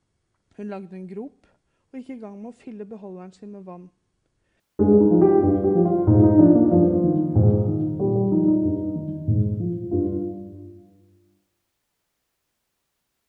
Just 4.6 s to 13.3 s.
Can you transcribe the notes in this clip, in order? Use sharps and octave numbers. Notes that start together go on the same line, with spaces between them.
G2 G#3
D#4
F3
G4
G2
G4
F3
F4
G#2 D#4
D#4
F3 D4
A#3
G2 F3
D#3
G#2
D#3
A#2 G3
G3
F3 D#4
D#4
G2
D#3
G#2
F3
G2 F4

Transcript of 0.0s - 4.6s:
Hun lagde en grop og gikk i gang med å fylle beholderen sin med vann.